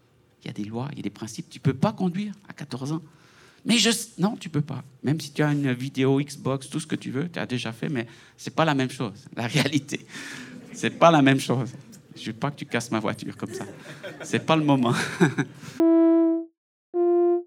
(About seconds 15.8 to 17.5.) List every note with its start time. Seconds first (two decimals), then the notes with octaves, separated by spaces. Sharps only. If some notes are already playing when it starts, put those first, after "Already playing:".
Already playing: E4
16.94 F4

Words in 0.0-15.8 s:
Il y a des lois, il y a des principes. Tu ne peux pas conduire à 14 ans. Mais. Non, tu peux pas. Même si tu as une vidéo Xbox, tout ce que tu veux, tu as déjà fait, mais c'est pas la même chose. La réalité, c'est pas la même chose. Je veux pas que tu casses ma voiture comme ça. C'est pas le moment.